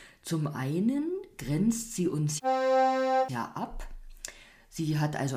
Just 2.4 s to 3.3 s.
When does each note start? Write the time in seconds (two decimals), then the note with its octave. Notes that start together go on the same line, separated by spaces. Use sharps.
2.44 C4